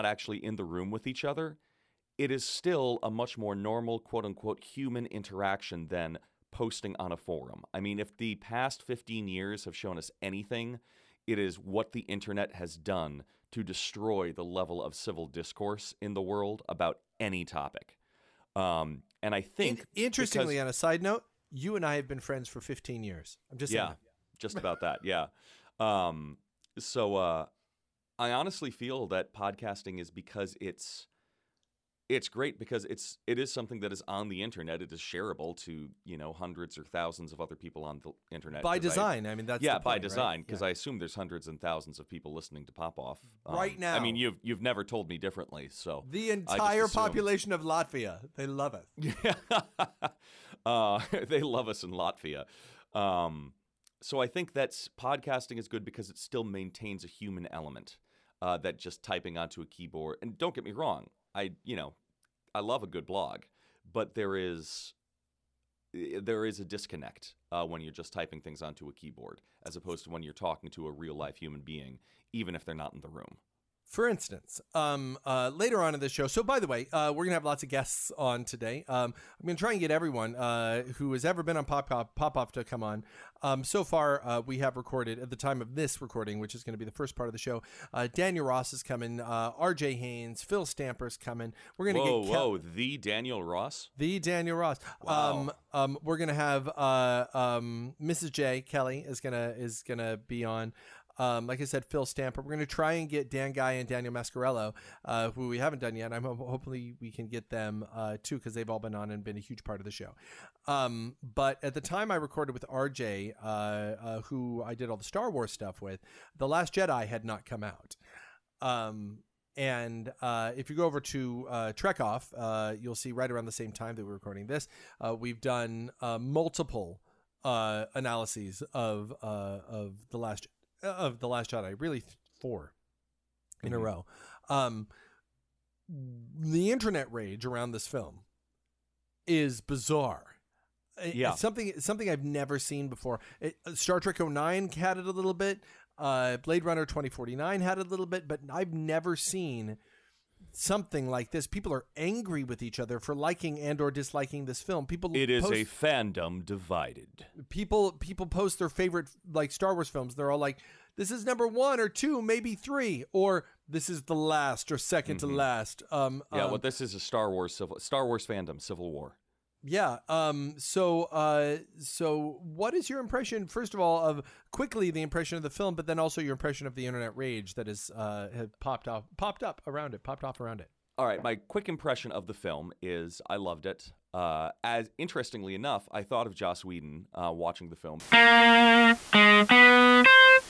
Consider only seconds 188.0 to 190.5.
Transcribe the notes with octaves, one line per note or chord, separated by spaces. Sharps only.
A#3
G#3
B3
C5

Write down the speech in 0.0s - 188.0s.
actually in the room with each other, it is still a much more normal, quote unquote, human interaction than posting on a forum. I mean, if the past 15 years have shown us anything, it is what the internet has done to destroy the level of civil discourse in the world about any topic. Um, and I think, In- interestingly, because- on a side note, you and I have been friends for 15 years. I'm just yeah, saying. just about that. Yeah. Um, so uh, I honestly feel that podcasting is because it's it's great because it's it is something that is on the internet. It is shareable to you know hundreds or thousands of other people on the internet by design. I, mean, that's yeah, the by point, design, right? because Yeah. I assume there's hundreds and thousands of people listening to Pop Off Um, Right now. I mean, you've you've never told me differently, so the entire population of Latvia, they love it. uh, they love us in Latvia. Um, so I think that's podcasting is good because it still maintains a human element uh, that just typing onto a keyboard. And don't get me wrong, I you know I love a good blog, but there is there is a disconnect uh, when you're just typing things onto a keyboard as opposed to when you're talking to a real life human being, even if they're not in the room. For instance, um, uh, later on in the show. So, by the way, uh, we're gonna have lots of guests on today. Um, I'm gonna try and get everyone uh, who has ever been on Pop Pop, Pop Off to come on. Um, so far, uh, we have recorded at the time of this recording, which is going to be the first part of the show. Uh, Daniel Ross is coming. Uh, R.J. Haynes, Phil Stamper's coming. We're gonna Whoa, get Kel- whoa, the Daniel Ross. the Daniel Ross. Um, um, we're gonna have uh, um, Mrs. J Kelly is gonna is gonna be on. Um, like I said, Phil Stamper. We're gonna try and get Dan Guy and Daniel Mascarello, uh, who we haven't done yet. I'm ho- hopefully we can get them uh, too because they've all been on and been a huge part of the show. Um, but at the time I recorded with RJ, uh, uh, who I did all the Star Wars stuff with, The Last Jedi had not come out. Um, and uh, if you go over to uh, Trek Off, uh, you'll see right around the same time that we're recording this, uh, we've done uh, multiple analyses of of the last of the Last Jedi, really four in a row. Um, the internet rage around this film is bizarre. Yeah. it's something something I've never seen before. It, uh, Star Trek 09 had it a little bit. Uh, Blade Runner 2049 had it a little bit, but I've never seen something like this. People are angry with each other for liking and or disliking this film. People It is post, a fandom divided. people people post their favorite like Star Wars films. They're all like, "This is number one or two, maybe three, or this is the last or 2nd to last." Um, Yeah, um, well, this is a Star Wars civil Star Wars fandom, Civil War. Yeah. Um. So. Uh. So, what is your impression, first of all, of quickly the impression of the film, but then also your impression of the internet rage that is uh popped off, popped up around it, popped off around it. All right, my quick impression of the film is I loved it. Uh, as interestingly enough, I thought of Joss Whedon uh, watching the film